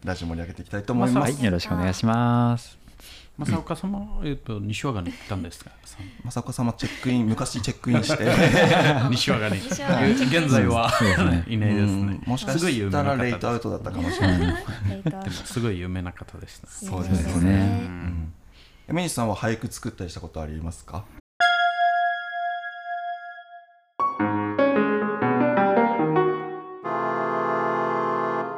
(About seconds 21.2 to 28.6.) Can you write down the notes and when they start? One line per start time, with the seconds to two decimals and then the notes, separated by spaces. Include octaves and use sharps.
21.40 F5 G#6
24.00 C#6
24.19 G#2
24.58 C#4
24.76 G#3
25.02 G#3
25.22 B2
25.40 D4
25.57 G3
25.76 A#3
25.99 D#3
26.16 F#4
26.84 C3 E3 A3 F4 G#4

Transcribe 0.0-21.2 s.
ラジオ盛り上げていきたいと思います。はい。よろしくお願いします。正岡様、えっと西和賀に行ったんですか？正岡様チェックイン昔チェックインして西和賀に現在はそうですね いないですねうんもしかしたらな方レイトアウトだったかもしれない。すごい有名な方でしたそうですね。山西さんは俳句作ったりしたことありますか？